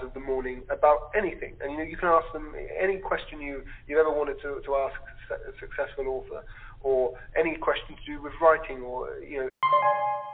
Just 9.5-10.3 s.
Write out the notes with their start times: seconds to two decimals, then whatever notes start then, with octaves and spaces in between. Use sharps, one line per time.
9.63 C6
9.73 D5
9.82 G#5